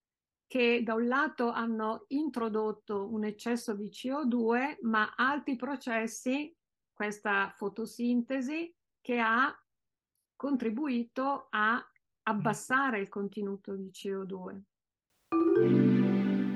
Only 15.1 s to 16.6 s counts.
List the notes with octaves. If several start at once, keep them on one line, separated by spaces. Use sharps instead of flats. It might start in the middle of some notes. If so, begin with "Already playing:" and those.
E4
F4
G4
C3 G3 B3 D4 A4